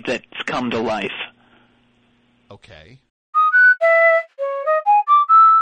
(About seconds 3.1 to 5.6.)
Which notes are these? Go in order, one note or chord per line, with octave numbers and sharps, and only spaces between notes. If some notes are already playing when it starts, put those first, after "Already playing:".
D#6
F#6
E5
C#5
D#5
G#5
D6
E6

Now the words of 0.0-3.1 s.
that's come to life. Okay.